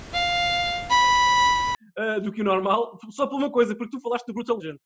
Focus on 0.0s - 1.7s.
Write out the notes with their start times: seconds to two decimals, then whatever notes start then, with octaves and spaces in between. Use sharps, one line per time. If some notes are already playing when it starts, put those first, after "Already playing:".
0.13 F5
0.90 B5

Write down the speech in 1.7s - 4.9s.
uh, do que o normal, só por uma coisa, porque tu falaste do Brutal Legend.